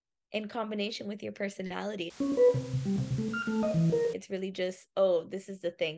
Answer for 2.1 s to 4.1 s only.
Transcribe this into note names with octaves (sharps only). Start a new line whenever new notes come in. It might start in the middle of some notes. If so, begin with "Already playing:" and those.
C#4
B4
C3
G3
C3
A3
F6
A3
D#5
E3
A#4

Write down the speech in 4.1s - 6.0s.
it's really just oh this is the thing